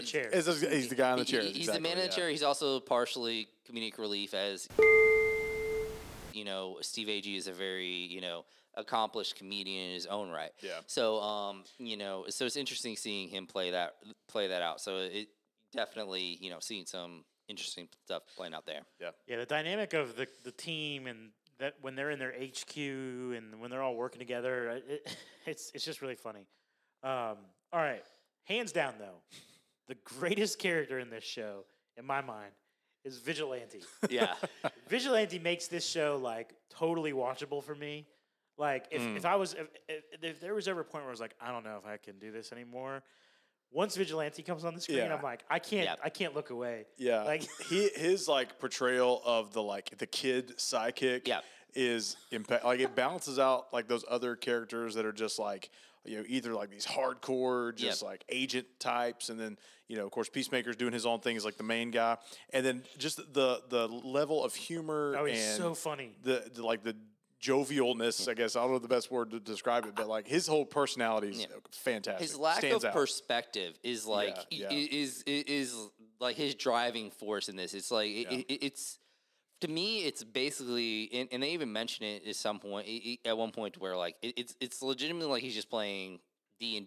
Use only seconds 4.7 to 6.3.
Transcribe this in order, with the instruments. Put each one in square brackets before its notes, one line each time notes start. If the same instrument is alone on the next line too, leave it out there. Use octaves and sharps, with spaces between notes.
[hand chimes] A4 C7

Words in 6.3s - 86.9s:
you know. Steve Agee is a very you know accomplished comedian in his own right. Yeah. So um you know so it's interesting seeing him play that play that out. So it definitely you know seeing some interesting stuff playing out there. Yeah. Yeah, the dynamic of the the team and that when they're in their HQ and when they're all working together, it, it's it's just really funny. Um, all right, hands down though, the greatest character in this show, in my mind, is Vigilante. Yeah. Vigilante makes this show like totally watchable for me. Like if, Mm. if I was if, if, if there was ever a point where I was like I don't know if I can do this anymore. Once Vigilante comes on the screen, Yeah. I'm like I can't Yeah. I can't look away. Yeah, like he his like portrayal of the like the kid sidekick Yeah. is impa- like it balances out like those other characters that are just like you know either like these hardcore just Yeah. like agent types and then you know of course Peacemaker's doing his own thing as like the main guy and then just the the level of humor oh, he's and so funny. the, the like the jovialness I guess I don't know the best word to describe it but like his whole personality is fantastic his lack Stands of out. perspective is like Yeah, yeah. is is like his driving force in this. It's like it, it- it's to me, it's basically, and, and they even mention it at some point i- i- at one point where like it, it's it's legitimately like he's just playing D and